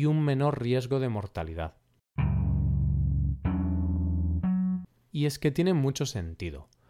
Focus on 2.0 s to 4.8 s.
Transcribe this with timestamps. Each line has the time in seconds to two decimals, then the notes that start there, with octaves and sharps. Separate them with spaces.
2.18 C#2 F#2 A2 C#3
3.45 E2 F#3 C#4 D4
4.43 F#3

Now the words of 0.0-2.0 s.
un menor riesgo de mortalidad.